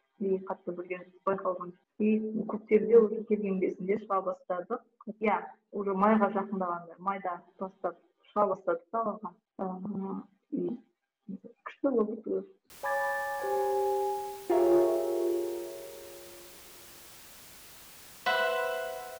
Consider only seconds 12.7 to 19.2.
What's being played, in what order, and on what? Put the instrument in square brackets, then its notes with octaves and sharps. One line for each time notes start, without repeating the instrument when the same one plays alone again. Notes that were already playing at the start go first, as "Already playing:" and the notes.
[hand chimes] C#5 G#5 B5 D6 G#6 A6
G4 C5 G#5
[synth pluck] F4 G4 G#4 A#4 C#5 E5
[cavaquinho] B4 C5 E5 F#5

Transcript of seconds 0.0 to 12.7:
ең қатты білген байқалған. И көктемде уже келген кезінде шыға бастадық. Иә уже майға жақындағанда майдан бастап шыға бастадық та алға. күшті болды